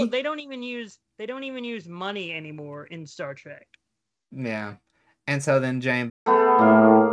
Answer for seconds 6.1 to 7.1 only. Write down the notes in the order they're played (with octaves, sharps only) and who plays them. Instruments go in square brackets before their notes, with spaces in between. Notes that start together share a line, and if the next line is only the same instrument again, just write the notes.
[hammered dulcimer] A3 B3 G#4
[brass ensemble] A2 [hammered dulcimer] A#3 F5